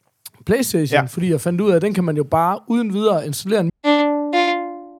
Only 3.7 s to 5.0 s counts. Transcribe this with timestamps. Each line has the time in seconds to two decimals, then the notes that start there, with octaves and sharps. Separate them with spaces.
3.85 D4
4.34 F4